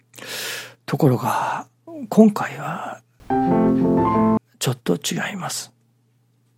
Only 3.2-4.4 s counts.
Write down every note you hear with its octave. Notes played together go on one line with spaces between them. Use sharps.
C3 G5
F3 A3
C3
F3 A3
A2 A5
C6
A3